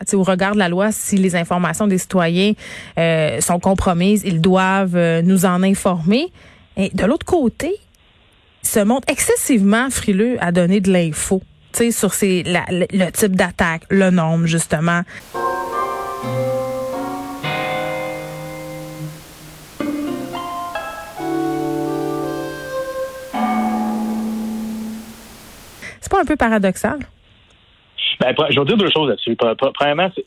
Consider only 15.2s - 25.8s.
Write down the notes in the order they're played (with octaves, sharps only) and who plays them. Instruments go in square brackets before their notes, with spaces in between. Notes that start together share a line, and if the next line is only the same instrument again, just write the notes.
[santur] F#3 C4 F4 [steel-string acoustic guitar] A#4
[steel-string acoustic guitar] G4 [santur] D5 F5 C6
[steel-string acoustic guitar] B2 C4
[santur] A#3 F#4 A#4 [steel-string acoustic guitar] C#4
[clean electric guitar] D#3 A#4 C5 D5 D#5 F#5
D4 D#4
C2 C4 F4
F5 A#5 C6
E5 G#5
[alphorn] D3 [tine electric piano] E4 F#5 [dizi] F#4
[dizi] G4
C5
[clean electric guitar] B1 A3 A#3 D5 F#5 G#5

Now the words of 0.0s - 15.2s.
au regard de la loi, si les informations des citoyens sont compromises, ils doivent nous en informer. Et de l'autre côté, ils se montrent excessivement frileux à donner de l'info sur ces, le type d'attaque, le nombre, justement.